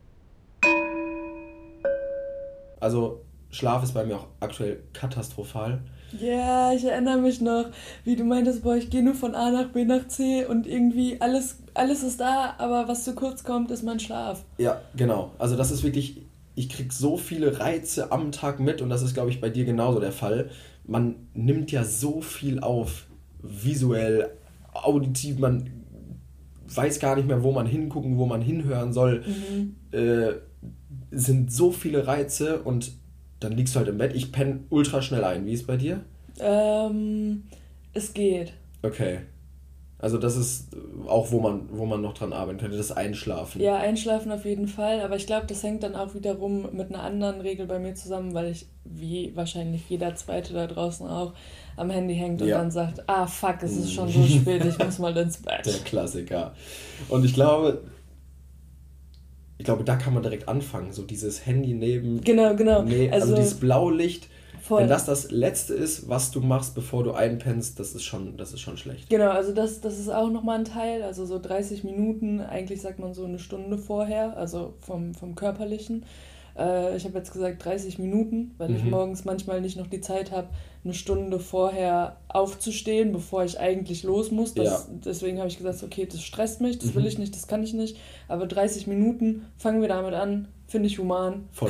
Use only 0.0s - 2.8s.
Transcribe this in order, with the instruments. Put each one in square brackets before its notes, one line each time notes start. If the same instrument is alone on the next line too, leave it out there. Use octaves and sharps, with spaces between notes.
[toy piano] E4 D5 B5 [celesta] D#7
[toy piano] C#5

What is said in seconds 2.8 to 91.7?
Also Schlaf ist bei mir auch aktuell katastrophal. Ja, ich erinnere mich noch, wie du meintest, boah, ich gehe nur von A nach B nach C und irgendwie alles, alles ist da, aber was zu kurz kommt, ist mein Schlaf. Ja, genau. Also das ist wirklich, ich kriege so viele Reize am Tag mit und das ist, glaube ich, bei dir genauso der Fall. Man nimmt ja so viel auf visuell, auditiv, man weiß gar nicht mehr, wo man hingucken, wo man hinhören soll. Mhm. Äh, sind so viele Reize und dann liegst du halt im Bett. Ich penne ultra schnell ein. Wie ist es bei dir? Ähm, es geht. Okay. Also das ist auch, wo man, wo man noch dran arbeiten könnte, das Einschlafen. Ja, Einschlafen auf jeden Fall, aber ich glaube, das hängt dann auch wiederum mit einer anderen Regel bei mir zusammen, weil ich, wie wahrscheinlich jeder Zweite da draußen auch, am Handy hängt und ja. dann sagt, ah fuck, es ist schon so spät, ich muss mal ins Bett. Der Klassiker. Und ich glaube, ich glaube, da kann man direkt anfangen, so dieses Handy neben... Genau, genau. Nee, also, also dieses Blaulicht Voll. Wenn das das Letzte ist, was du machst, bevor du einpennst, das ist schon, das ist schon schlecht. Genau, also das, das ist auch nochmal ein Teil. Also so 30 Minuten, eigentlich sagt man so eine Stunde vorher, also vom, vom Körperlichen. Äh, ich habe jetzt gesagt 30 Minuten, weil mhm. ich morgens manchmal nicht noch die Zeit habe, eine Stunde vorher aufzustehen, bevor ich eigentlich los muss. Das, ja. Deswegen habe ich gesagt, okay, das stresst mich, das mhm. will ich nicht, das kann ich nicht. Aber 30 Minuten, fangen wir damit an, finde ich human, Voll.